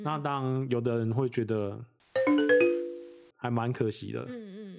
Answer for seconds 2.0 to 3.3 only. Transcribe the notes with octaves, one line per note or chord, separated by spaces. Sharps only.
C5
D4
A4
B4
F4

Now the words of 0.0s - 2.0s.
那当有的人会觉得。